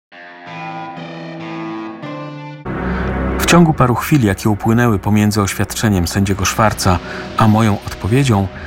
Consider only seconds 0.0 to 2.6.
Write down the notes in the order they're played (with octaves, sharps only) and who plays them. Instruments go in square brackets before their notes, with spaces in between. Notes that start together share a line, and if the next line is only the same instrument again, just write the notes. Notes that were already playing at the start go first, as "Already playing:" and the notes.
[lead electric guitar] F2
[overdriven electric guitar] A2 [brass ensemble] E3 G5
[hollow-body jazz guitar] E2 [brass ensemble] E3 [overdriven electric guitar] D5 D#5
[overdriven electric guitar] A2
[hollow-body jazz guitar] D3 C5 [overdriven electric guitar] D4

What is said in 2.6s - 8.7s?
W ciągu paru chwil, jakie upłynęły pomiędzy oświadczeniem sędziego Szwarca a moją odpowiedzią,